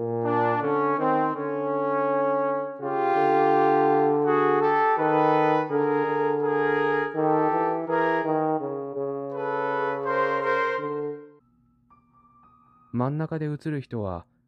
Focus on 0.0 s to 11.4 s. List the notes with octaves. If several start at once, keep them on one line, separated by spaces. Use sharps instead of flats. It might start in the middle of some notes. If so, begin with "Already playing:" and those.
Already playing: A#2
D4
D3 C#4
D#3 C4
D3 C#4
C#3 F4 G4
D3
F#4 G#4
G4 A4
D#3 A4 B4
D3 G#4 A#4
D3
G#4 A#4
D#3 G4 A4
E3
E3 G#4 A#4
D#3
C#3
C#3
A4 B4
A#4 C5
A#4 C5
D3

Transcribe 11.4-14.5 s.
真ん中で写る人は、